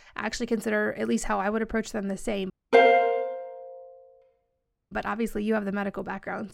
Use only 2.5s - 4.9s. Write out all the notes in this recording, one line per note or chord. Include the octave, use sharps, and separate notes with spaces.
A#4 C5 F5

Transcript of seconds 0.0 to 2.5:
actually consider at least how I would approach them the same.